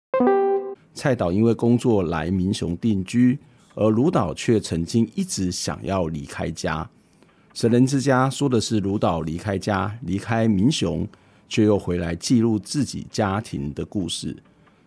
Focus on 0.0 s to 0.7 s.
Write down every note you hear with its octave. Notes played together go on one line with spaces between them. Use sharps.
C5
B3
G4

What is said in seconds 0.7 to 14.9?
蔡导因为工作来民雄定居，而卢导却曾经一直想要离开家。《神人之家》说的是卢导离开家，离开民雄，却又回来记录自己家庭的故事。